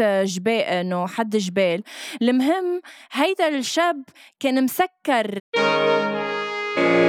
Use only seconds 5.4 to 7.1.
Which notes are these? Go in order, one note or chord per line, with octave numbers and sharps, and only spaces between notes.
D#3 G#3 C#4 A#4
A#4
G#4
A#2 F3 G#3 C#4